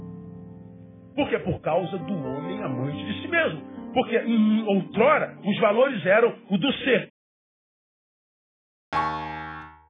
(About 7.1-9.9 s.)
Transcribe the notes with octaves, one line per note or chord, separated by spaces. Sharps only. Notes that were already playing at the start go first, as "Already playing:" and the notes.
D#2 G#5 C#6